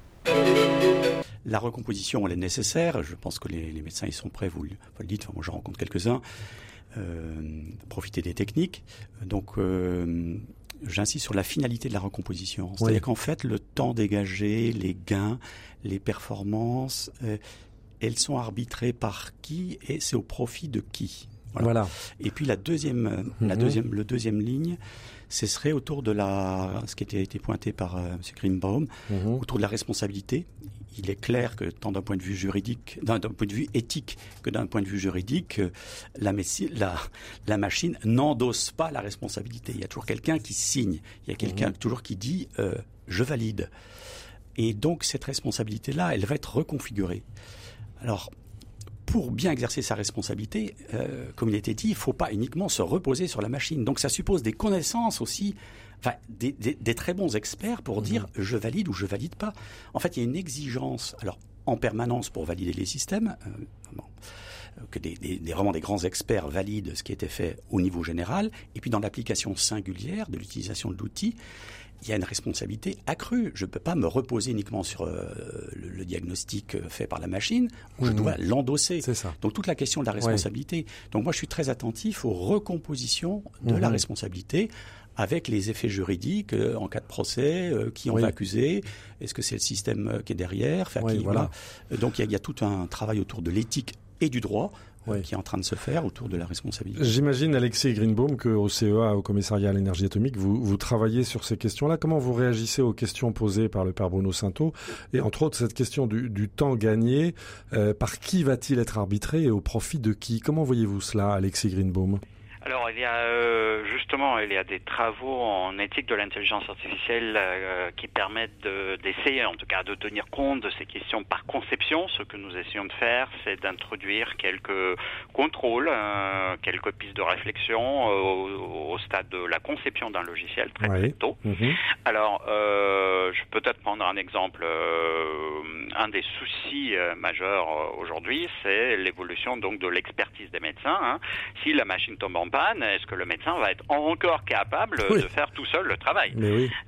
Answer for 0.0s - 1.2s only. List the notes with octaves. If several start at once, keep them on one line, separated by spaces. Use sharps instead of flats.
C#3 E3 C#4 E4 B4
A4
F#4
A4
F#4
B4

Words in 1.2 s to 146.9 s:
la recomposition, elle est nécessaire. Je pense que les, médecins ils sont prêts. Vous, le dites. Enfin, moi, je rencontre quelques-uns. Euh, profiter des techniques. Donc euh, j'insiste sur la finalité de la recomposition. C'est-à-dire qu'en fait, le temps dégagé, les gains, les performances, euh, elles sont arbitrées par qui et c'est au profit de qui. Voilà. Et puis la deuxième, euh, la mhm. deuxième, le deuxième ligne, ce serait autour de la, ce qui a été pointé par euh, M. Greenbaum, mhm. autour de la responsabilité il est clair que tant d'un point de vue juridique, d'un point de vue éthique que d'un point de vue juridique, euh, la, la, la machine n'endosse pas la responsabilité. Il y a toujours quelqu'un qui signe, il y a quelqu'un mhm. toujours qui dit euh, je valide. Et donc cette responsabilité-là, elle va être reconfigurée. Alors, pour bien exercer sa responsabilité, euh, comme il été dit, il ne faut pas uniquement se reposer sur la machine. Donc ça suppose des connaissances aussi enfin, des, des, des, très bons experts pour mhm. dire je valide ou je valide pas. En fait, il y a une exigence, alors en permanence pour valider les systèmes. Euh, euh, que des, des, vraiment des grands experts valident ce qui été fait au niveau général, et puis dans l'application singulière de l'utilisation de l'outil, il y a une responsabilité accrue. Je ne peux pas me reposer uniquement sur euh, le, diagnostic fait par la machine, je dois l'endosser. Donc toute la question de la responsabilité. Donc moi je suis très attentif aux recompositions de la mhm. responsabilité avec les effets juridiques euh, en cas de procès, euh, qui on va accuser, est-ce que c'est le système euh, qui est derrière, voilà. Donc il y, a, tout un travail autour de l'éthique et du droit. qui est en train de se faire autour de la responsabilité. J'imagine, Alexis Greenbaum, qu'au CEA, au Commissariat à l'énergie atomique, vous, vous travaillez sur ces questions-là. Comment vous réagissez aux questions posées par le père Bruno Sainteau Et entre autres, cette question du, du temps gagné, par qui va-t-il être arbitré et au profit de qui? Comment voyez-vous cela, Alexis Greenbaum? Alors il y a euh, justement il y a des travaux en éthique de l'intelligence artificielle euh, qui permettent d'essayer en tout cas de tenir compte de ces questions par conception. Ce que nous essayons de faire, c'est d'introduire quelques contrôles, euh, quelques pistes de réflexion au, stade de la conception d'un logiciel très, tôt. Mhm. Alors je peux peut-être prendre un exemple. un des soucis majeurs aujourd'hui, c'est l'évolution donc de l'expertise des médecins. Hein. Si la machine tombe en panne, est-ce que le médecin va être encore capable de faire tout seul le travail Mais oui.